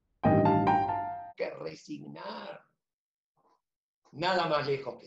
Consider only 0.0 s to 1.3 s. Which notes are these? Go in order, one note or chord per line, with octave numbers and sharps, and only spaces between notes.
A1 G2 D#3 D#5 G5
F5 A5
G5 A#5
F5 A5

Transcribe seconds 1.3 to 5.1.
que resignar. Nada más lejos que